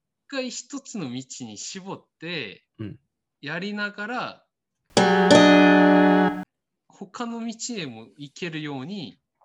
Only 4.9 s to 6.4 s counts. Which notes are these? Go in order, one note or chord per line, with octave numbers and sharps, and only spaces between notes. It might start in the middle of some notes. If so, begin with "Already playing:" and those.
F#3 G3 G#4
D4 D#5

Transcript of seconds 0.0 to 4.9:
一回一つの道に絞ってうんやりながら、